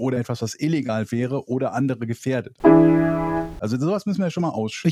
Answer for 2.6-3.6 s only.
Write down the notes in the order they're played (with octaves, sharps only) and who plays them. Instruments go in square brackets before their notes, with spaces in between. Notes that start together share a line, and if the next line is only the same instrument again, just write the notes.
[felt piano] E3 D4 E4 G#4